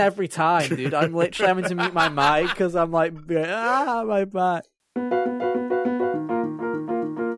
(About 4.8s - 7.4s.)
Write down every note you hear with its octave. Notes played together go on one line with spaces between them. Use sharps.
B3
F#4 B4 F5
B3
F#4 B4 F5
B3
F#4 B4 F5
B3
F#4 B4 F5
D#3
A#3 F4 A#4
D#3
A#3 F4 A#4
D#3
A#3 F4 A#4
D#3
A#3 F4 A#4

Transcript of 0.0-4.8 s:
every time, dude. I'm literally having to mute my mic because I'm like, ah, my back.